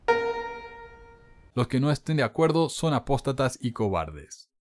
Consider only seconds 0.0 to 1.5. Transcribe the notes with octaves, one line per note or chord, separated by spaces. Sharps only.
A#4